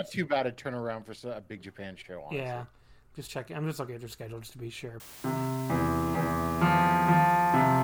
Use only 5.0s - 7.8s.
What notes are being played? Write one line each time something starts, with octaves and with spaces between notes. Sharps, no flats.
C3
E2
E2
F3
F3
C3